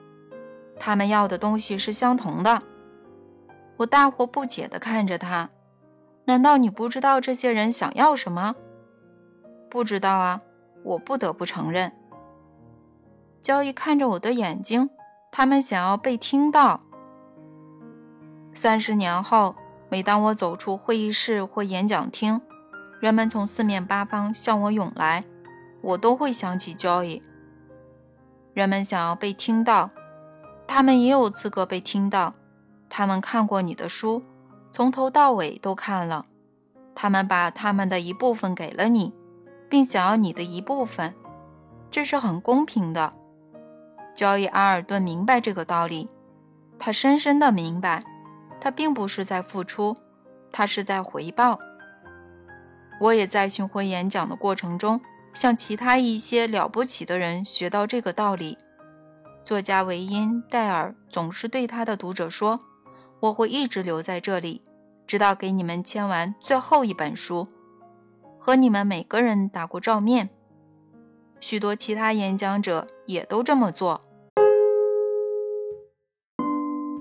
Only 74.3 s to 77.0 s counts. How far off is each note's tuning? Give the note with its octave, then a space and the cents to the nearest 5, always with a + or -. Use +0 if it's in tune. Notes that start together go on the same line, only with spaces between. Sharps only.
G#4 +10 C5 +0
B3 +0 D4 +5 C6 -15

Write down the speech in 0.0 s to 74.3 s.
他们要的东西是相同的。”我大惑不解地看着他。难道你不知道这些人想要什么？不知道啊，我不得不承认。交易看着我的眼睛。他们想要被听到。三十年后，每当我走出会议室或演讲厅，人们从四面八方向我涌来，我都会想起 Joy。人们想要被听到，他们也有资格被听到。他们看过你的书，从头到尾都看了。他们把他们的一部分给了你，并想要你的一部分。这是很公平的。交易阿尔顿明白这个道理，他深深的明白，他并不是在付出，他是在回报。我也在巡回演讲的过程中，向其他一些了不起的人学到这个道理。作家维因戴尔总是对他的读者说：“我会一直留在这里，直到给你们签完最后一本书，和你们每个人打过照面。”许多其他演讲者也都这么做，